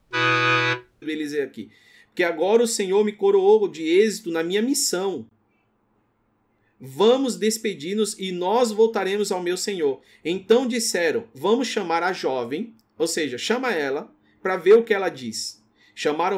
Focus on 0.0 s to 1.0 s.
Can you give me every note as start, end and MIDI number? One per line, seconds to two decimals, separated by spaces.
0.13 0.72 47
0.13 0.72 64
0.13 0.72 71
0.13 0.72 87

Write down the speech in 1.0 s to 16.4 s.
do Eliseu aqui. Porque agora o Senhor me coroou de êxito na minha missão. Vamos despedir-nos e nós voltaremos ao meu senhor. Então disseram: Vamos chamar a jovem, ou seja, chama ela, para ver o que ela diz. Chamaram